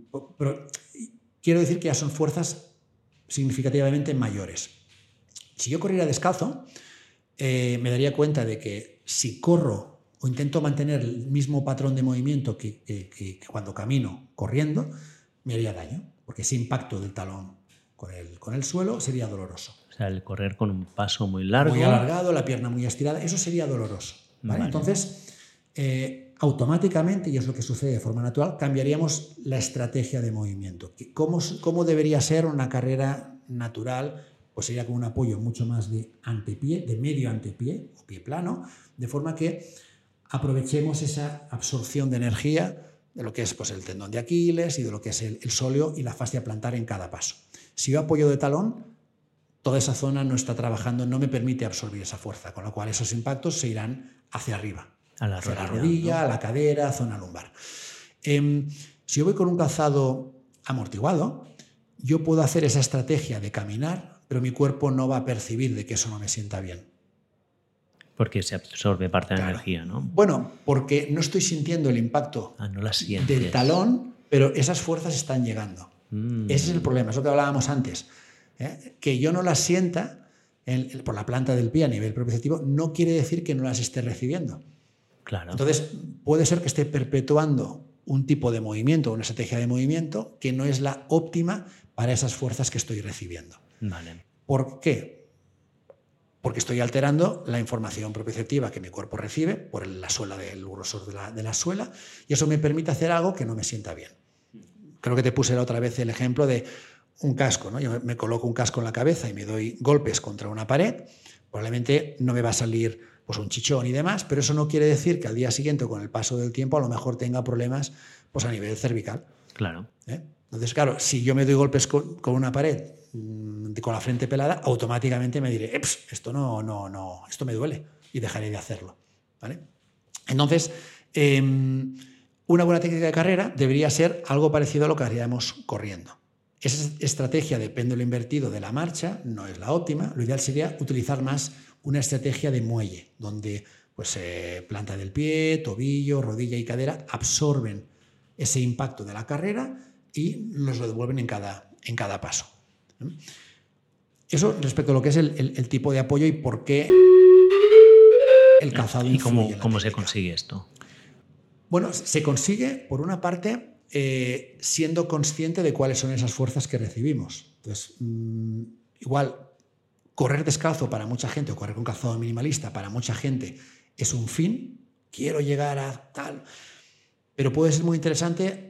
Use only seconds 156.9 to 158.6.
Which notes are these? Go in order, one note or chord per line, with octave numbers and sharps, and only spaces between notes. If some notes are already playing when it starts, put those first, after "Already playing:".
Already playing: F#4
G4
G#4
A4
B4
C#5
C5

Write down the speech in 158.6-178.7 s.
el calzado ¿Y cómo, cómo se consigue esto? Bueno, se consigue, por una parte, eh, siendo consciente de cuáles son esas fuerzas que recibimos. Entonces, mm, igual, correr descalzo para mucha gente o correr con calzado minimalista para mucha gente es un fin, quiero llegar a tal, pero puede ser muy interesante